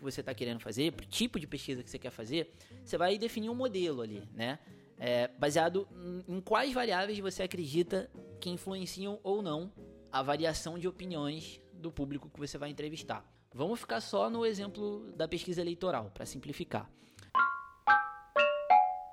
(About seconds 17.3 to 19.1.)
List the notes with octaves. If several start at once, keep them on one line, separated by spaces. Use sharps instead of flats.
C6 C#6 F6
G#5 D6 E6 G6
D5 C#6 F6 A#6 E7 F7
F#5 G#5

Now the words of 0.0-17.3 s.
você está querendo fazer, para o tipo de pesquisa que você quer fazer, você vai definir um modelo ali, né? é, baseado em quais variáveis você acredita que influenciam ou não a variação de opiniões do público que você vai entrevistar. Vamos ficar só no exemplo da pesquisa eleitoral, para simplificar.